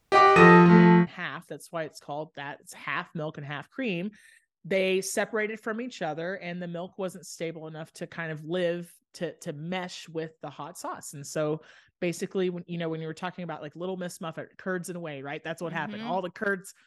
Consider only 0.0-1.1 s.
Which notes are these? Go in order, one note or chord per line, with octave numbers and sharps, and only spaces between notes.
G4 D#5 F#5 D6
F3 A4 D#6 A#6 D#7
F3 A3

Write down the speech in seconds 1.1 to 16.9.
half that's why it's called that it's half milk and half cream they separated from each other and the milk wasn't stable enough to kind of live to to mesh with the hot sauce. And so basically when you know when you were talking about like little miss muffet curds in a way right? That's what mm-hmm. happened all the curds